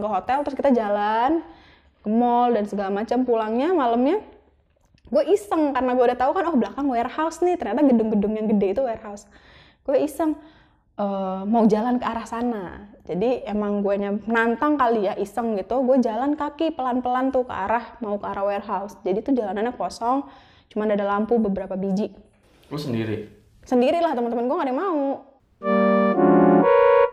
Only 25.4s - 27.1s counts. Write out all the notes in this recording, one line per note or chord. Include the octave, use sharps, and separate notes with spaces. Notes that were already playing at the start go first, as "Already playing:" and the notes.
G3 A#3 D5
F3 G#3 C#4 D4 F4 F#4
A#4 B4 C#5